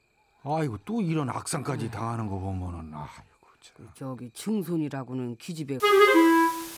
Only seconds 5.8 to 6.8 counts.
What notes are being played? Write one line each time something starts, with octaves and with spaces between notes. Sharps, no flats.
G#4
G4
G#4
C5
E4